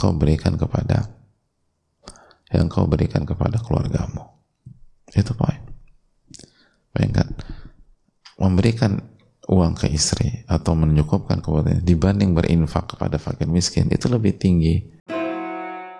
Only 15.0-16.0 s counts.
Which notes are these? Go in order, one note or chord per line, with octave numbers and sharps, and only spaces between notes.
F#3 E4 F4 C5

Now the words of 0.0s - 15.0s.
kau berikan kepada yang kau berikan kepada keluargamu. Itu poin. Bayangkan memberikan uang ke istri atau menyukupkan kebutuhan dibanding berinfak kepada fakir miskin itu lebih tinggi